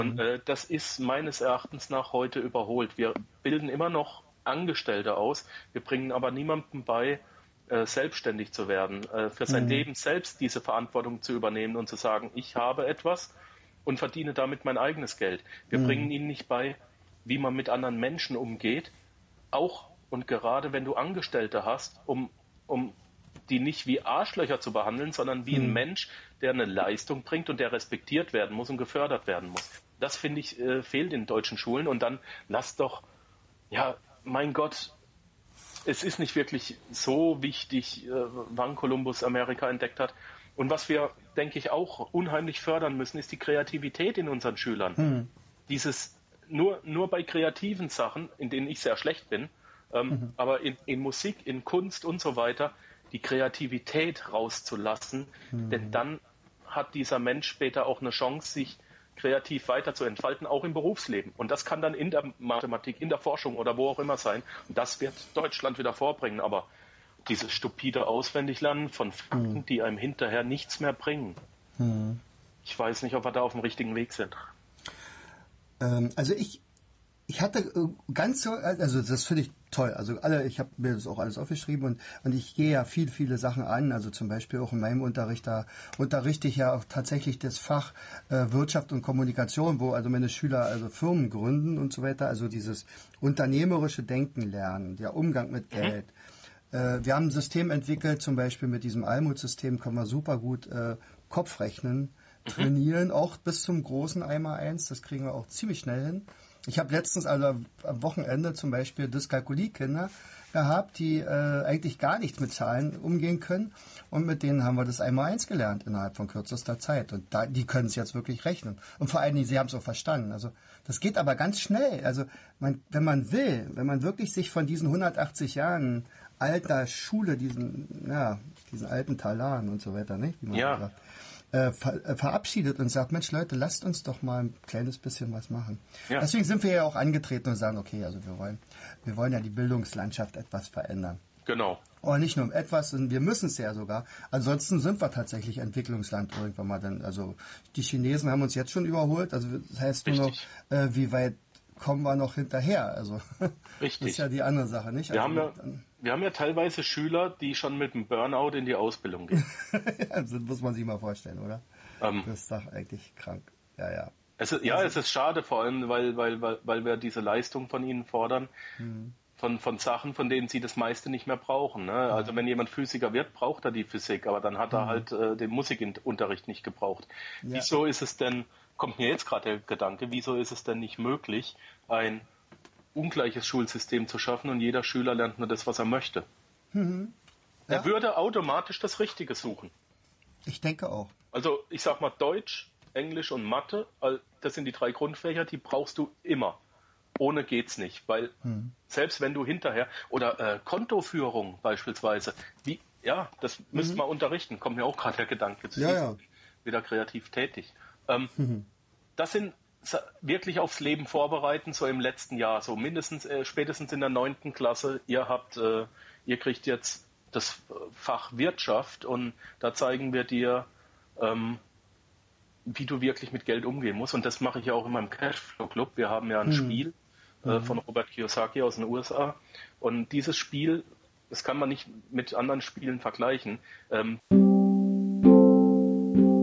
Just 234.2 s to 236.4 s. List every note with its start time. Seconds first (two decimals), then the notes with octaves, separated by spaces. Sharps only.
234.31 G3 C4 G4
235.23 G3 C4 F4 A4
236.15 G3 C4 G4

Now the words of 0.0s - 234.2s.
Und äh, das ist meines Erachtens nach heute überholt. Wir bilden immer noch Angestellte aus, wir bringen aber niemandem bei, äh, selbstständig zu werden, äh, für sein mhm. Leben selbst diese Verantwortung zu übernehmen und zu sagen, ich habe etwas und verdiene damit mein eigenes Geld. Wir mhm. bringen ihnen nicht bei, wie man mit anderen Menschen umgeht, auch und gerade wenn du Angestellte hast, um, um die nicht wie Arschlöcher zu behandeln, sondern wie mhm. ein Mensch, der eine Leistung bringt und der respektiert werden muss und gefördert werden muss. Das finde ich äh, fehlt in deutschen Schulen und dann lass doch, ja, mein Gott, es ist nicht wirklich so wichtig, äh, wann Kolumbus Amerika entdeckt hat. Und was wir, denke ich, auch unheimlich fördern müssen, ist die Kreativität in unseren Schülern. Mhm. Dieses nur, nur bei kreativen Sachen, in denen ich sehr schlecht bin, ähm, mhm. aber in, in Musik, in Kunst und so weiter, die Kreativität rauszulassen, mhm. denn dann hat dieser Mensch später auch eine Chance, sich kreativ weiter zu entfalten, auch im Berufsleben. Und das kann dann in der Mathematik, in der Forschung oder wo auch immer sein. Und das wird Deutschland wieder vorbringen. Aber dieses stupide Auswendiglernen von Fakten, mhm. die einem hinterher nichts mehr bringen. Mhm. Ich weiß nicht, ob wir da auf dem richtigen Weg sind. Ähm, also ich, ich hatte äh, ganz so, also das finde ich toll. Also alle, ich habe mir das auch alles aufgeschrieben und, und ich gehe ja viel, viele Sachen an. Also zum Beispiel auch in meinem Unterricht, da unterrichte ich ja auch tatsächlich das Fach äh, Wirtschaft und Kommunikation, wo also meine Schüler also Firmen gründen und so weiter. Also dieses unternehmerische Denken lernen, der Umgang mit mhm. Geld. Äh, wir haben ein System entwickelt, zum Beispiel mit diesem Almut-System können wir super gut äh, Kopfrechnen mhm. trainieren, mhm. auch bis zum großen Eimer 1. Das kriegen wir auch ziemlich schnell hin. Ich habe letztens also am Wochenende zum Beispiel Dyskalkulie-Kinder gehabt, die äh, eigentlich gar nichts mit Zahlen umgehen können. Und mit denen haben wir das einmal eins gelernt innerhalb von kürzester Zeit. Und da, die können es jetzt wirklich rechnen. Und vor allen Dingen, sie haben es auch verstanden. Also das geht aber ganz schnell. Also man, wenn man will, wenn man wirklich sich von diesen 180 Jahren alter Schule, diesen, ja, diesen alten Talaren und so weiter, nicht? Man ja. sagt, äh, ver äh, verabschiedet und sagt, Mensch Leute, lasst uns doch mal ein kleines bisschen was machen. Ja. Deswegen sind wir ja auch angetreten und sagen, okay, also wir wollen, wir wollen ja die Bildungslandschaft etwas verändern. Genau. Oder nicht nur um etwas, sondern wir müssen es ja sogar. Ansonsten sind wir tatsächlich Entwicklungsland irgendwann mal dann. Also die Chinesen haben uns jetzt schon überholt. Also das heißt nur Richtig. noch, äh, wie weit kommen wir noch hinterher. Also Richtig. das ist ja die andere Sache, nicht? Wir, also, haben ja, wir haben ja teilweise Schüler, die schon mit dem Burnout in die Ausbildung gehen. ja, das muss man sich mal vorstellen, oder? Ähm, das ist doch eigentlich krank. Ja, ja. Es ist, ja, also, es ist schade, vor allem, weil, weil, weil, weil wir diese Leistung von ihnen fordern. Mhm. Von, von Sachen, von denen sie das meiste nicht mehr brauchen. Ne? Mhm. Also wenn jemand Physiker wird, braucht er die Physik, aber dann hat er mhm. halt äh, den Musikunterricht nicht gebraucht. Ja. Wieso ist es denn kommt mir jetzt gerade der Gedanke, wieso ist es denn nicht möglich, ein ungleiches Schulsystem zu schaffen und jeder Schüler lernt nur das, was er möchte? Mhm. Ja. Er würde automatisch das Richtige suchen. Ich denke auch. Also ich sag mal Deutsch, Englisch und Mathe, das sind die drei Grundfächer, die brauchst du immer. Ohne geht's nicht, weil hm. selbst wenn du hinterher oder äh, Kontoführung beispielsweise, wie ja, das müsste mhm. man unterrichten. Kommt mir auch gerade der Gedanke zu. Ja, ja. Wieder kreativ tätig. Ähm, mhm. Das sind wirklich aufs Leben vorbereiten, so im letzten Jahr, so mindestens, äh, spätestens in der neunten Klasse. Ihr habt, äh, ihr kriegt jetzt das Fach Wirtschaft und da zeigen wir dir, ähm, wie du wirklich mit Geld umgehen musst. Und das mache ich ja auch in meinem Cashflow Club. Wir haben ja ein mhm. Spiel äh, mhm. von Robert Kiyosaki aus den USA. Und dieses Spiel das kann man nicht mit anderen Spielen vergleichen. Ähm,